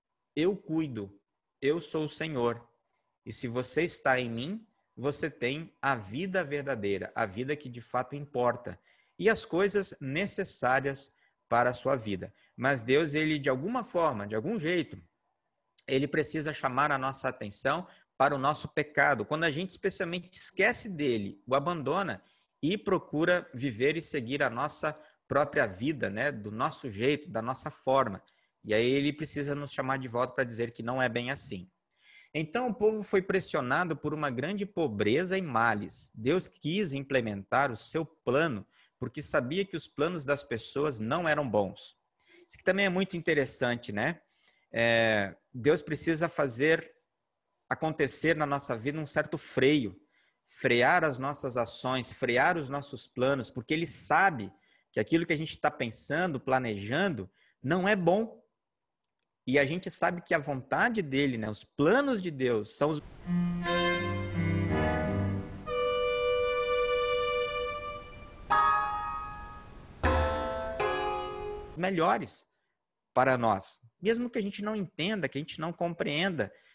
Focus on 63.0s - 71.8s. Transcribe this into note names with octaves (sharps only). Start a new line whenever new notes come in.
F3
F4 C5
G2
G2 E3
D#2 B3
G2
B4 D5
G#5 A#5 C#6 D#6 G#6
D#2 A3 B3 G#4 C5
D3 F#4 G#4 C5 D7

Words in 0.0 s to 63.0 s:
eu cuido, eu sou o Senhor. E se você está em mim, você tem a vida verdadeira, a vida que de fato importa e as coisas necessárias para a sua vida. Mas Deus, ele de alguma forma, de algum jeito, ele precisa chamar a nossa atenção para o nosso pecado. Quando a gente especialmente esquece dele, o abandona e procura viver e seguir a nossa própria vida, né, do nosso jeito, da nossa forma. E aí ele precisa nos chamar de volta para dizer que não é bem assim. Então o povo foi pressionado por uma grande pobreza e males. Deus quis implementar o seu plano, porque sabia que os planos das pessoas não eram bons. Isso aqui também é muito interessante, né? É, Deus precisa fazer acontecer na nossa vida um certo freio, frear as nossas ações, frear os nossos planos, porque Ele sabe que aquilo que a gente está pensando, planejando, não é bom e a gente sabe que a vontade dele, né, os planos de Deus são os